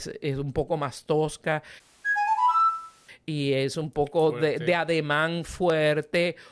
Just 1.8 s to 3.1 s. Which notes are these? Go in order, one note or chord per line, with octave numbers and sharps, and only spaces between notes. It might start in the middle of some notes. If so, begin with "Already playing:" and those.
G#6
G#5
A5
B5
E6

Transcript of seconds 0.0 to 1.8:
es, un poco más tosca